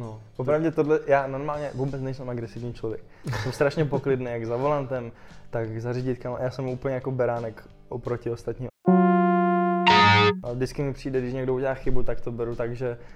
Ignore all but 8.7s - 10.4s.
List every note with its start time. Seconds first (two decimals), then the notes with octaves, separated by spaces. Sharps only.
8.88 F#3 F4
9.88 G#4 A#5